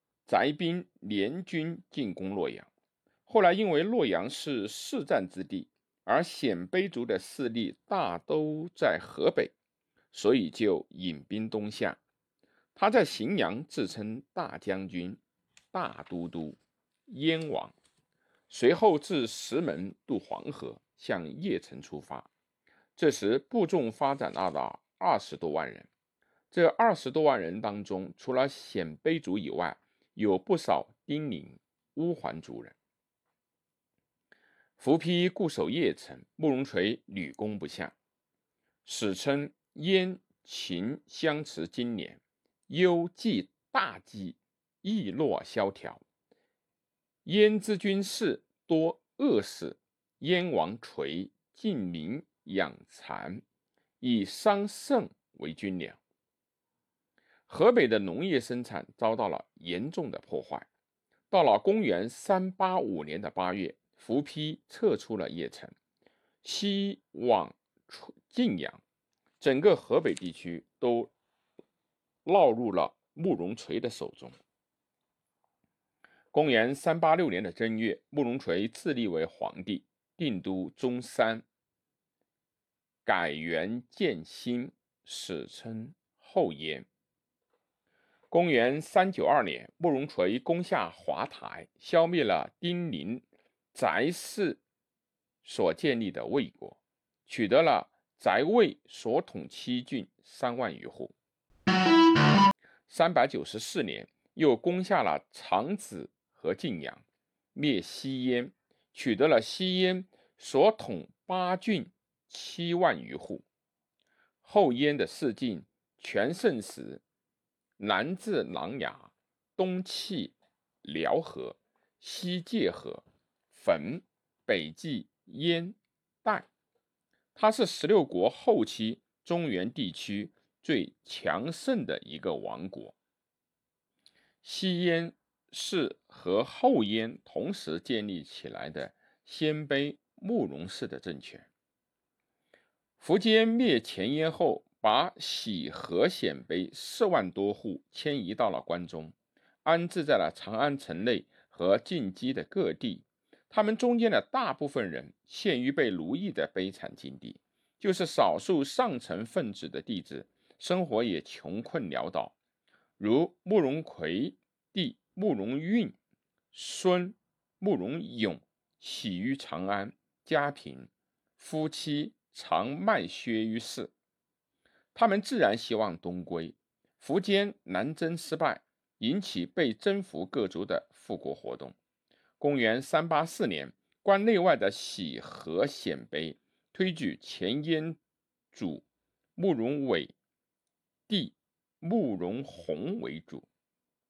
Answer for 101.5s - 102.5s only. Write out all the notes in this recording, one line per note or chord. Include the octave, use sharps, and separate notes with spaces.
F#3
E4
D2
G3 B5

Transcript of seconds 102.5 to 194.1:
三百九十四年，又攻下了长子和晋阳，灭西燕，取得了西燕。所统八郡七万余户。后燕的四境全盛时，南至琅琊，东契辽河，西界河，汾，北继燕代。它是十六国后期中原地区最强盛的一个王国。西燕是和后燕同时建立起来的鲜卑。慕容氏的政权。苻坚灭前燕后，把喜和鲜卑四万多户迁移到了关中，安置在了长安城内和晋畿的各地。他们中间的大部分人陷于被奴役的悲惨境地，就是少数上层分子的弟子，生活也穷困潦倒。如慕容奎弟慕容允、孙慕容永喜于长安。家贫，夫妻常卖薛于市，他们自然希望东归。苻坚南征失败，引起被征服各族的复国活动。公元三八四年，关内外的喜和鲜卑推举前燕主慕容伟弟慕容宏为主，